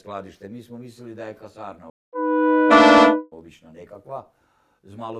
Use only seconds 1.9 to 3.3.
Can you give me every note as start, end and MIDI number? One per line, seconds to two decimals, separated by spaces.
2.15 3.16 63
2.15 3.16 71
2.70 3.08 57
2.70 3.08 58
2.70 3.08 62